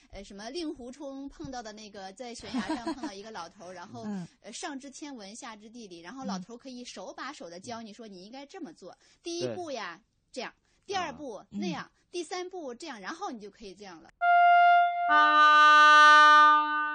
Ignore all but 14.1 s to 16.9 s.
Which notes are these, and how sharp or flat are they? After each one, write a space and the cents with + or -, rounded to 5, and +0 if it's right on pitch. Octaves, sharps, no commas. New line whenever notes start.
F5 +5
D4 +45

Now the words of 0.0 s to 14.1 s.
呃什么令狐冲碰到的那个在悬崖上碰到一个老头， 然后嗯。呃上知天文下知地理，然后老头可以手把手的教你说你应该这么做，第一步呀这样，第二啊步嗯那样，第三步这样，然后你就可以这样了。